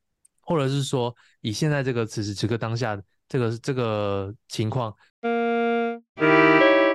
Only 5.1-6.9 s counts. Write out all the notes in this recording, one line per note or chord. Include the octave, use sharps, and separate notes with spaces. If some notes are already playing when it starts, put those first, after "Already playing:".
A#3
D#3 D#4 E4 G4
C#5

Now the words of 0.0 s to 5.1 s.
或者是说，以现在这个此时此刻当下这个这个情况，